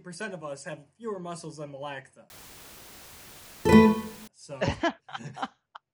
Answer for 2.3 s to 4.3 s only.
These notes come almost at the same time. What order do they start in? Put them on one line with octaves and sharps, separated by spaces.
A4 B4 A3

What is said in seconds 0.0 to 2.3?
percent of us have fewer muscles than Melaktha.